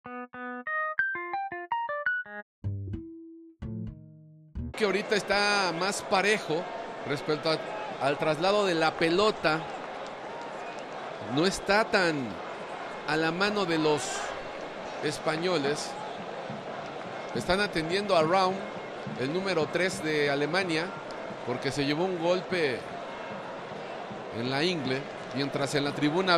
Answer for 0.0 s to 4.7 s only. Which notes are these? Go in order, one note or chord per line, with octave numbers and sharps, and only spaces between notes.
B3
B3
D#5
G6
F4
G5
F4
A#5
D5
F#6
G#3
G2
E4
A2 F3
D#3
D#2 B2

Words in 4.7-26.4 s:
que ahorita está más parejo respecto al traslado de la pelota. No está tan a la mano de los españoles. Están atendiendo a Raum, el número 3 de Alemania, porque se llevó un golpe en la ingle. Mientras en la tribuna